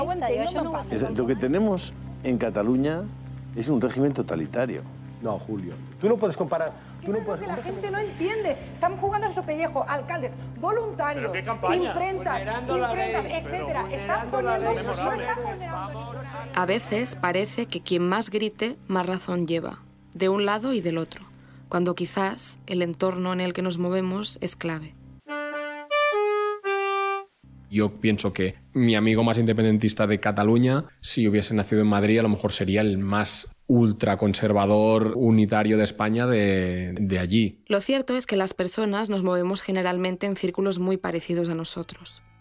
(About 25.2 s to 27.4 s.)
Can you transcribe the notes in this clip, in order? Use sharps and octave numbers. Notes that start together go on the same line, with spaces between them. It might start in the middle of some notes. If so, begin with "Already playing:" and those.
D4
D4
D5
G#4
G4